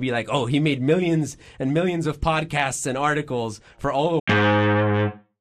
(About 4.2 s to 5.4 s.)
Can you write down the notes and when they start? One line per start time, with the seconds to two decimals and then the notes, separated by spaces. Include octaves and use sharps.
4.29 G#2